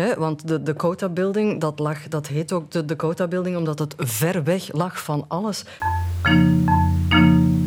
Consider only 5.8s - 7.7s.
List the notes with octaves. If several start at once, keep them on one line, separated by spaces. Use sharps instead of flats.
F2
C#3 F3 A#3 D#4
F2
C#3 F3 A#3 D#4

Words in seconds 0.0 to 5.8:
Hè? Want de Dakota Building, dat, lag, dat heet ook de Dakota Building omdat het ver weg lag van alles.